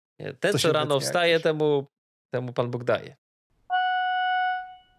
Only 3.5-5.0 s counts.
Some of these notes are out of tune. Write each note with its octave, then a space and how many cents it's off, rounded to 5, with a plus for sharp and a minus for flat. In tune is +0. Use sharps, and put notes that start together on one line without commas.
F#5 -10